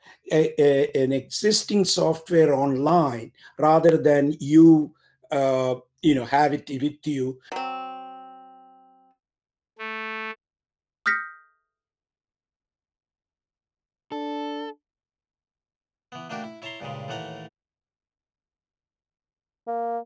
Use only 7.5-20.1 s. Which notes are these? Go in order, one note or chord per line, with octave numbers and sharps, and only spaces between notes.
F#3 C4
A3
D#6 F6 G6 A#6 B6 C#7
D4 A4
E3 B3
A3 A#3 D4 F#4 G4 A#4
E4
E4 C#5 A5 A#5 C6
G2 A#2 C#3 G#3
D#2 A2 E3 A3 F#5 A#5
A#3